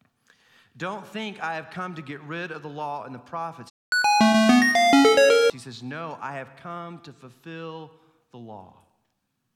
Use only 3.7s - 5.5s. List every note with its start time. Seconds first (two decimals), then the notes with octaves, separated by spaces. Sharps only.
3.92 F#6
4.04 G#5
4.21 A3
4.35 A3
4.49 B3
4.62 A#6
4.75 F5
4.93 C#4
5.05 A4
5.17 C#5
5.30 A#4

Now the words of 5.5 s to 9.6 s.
He says, No, I have come to fulfill the law.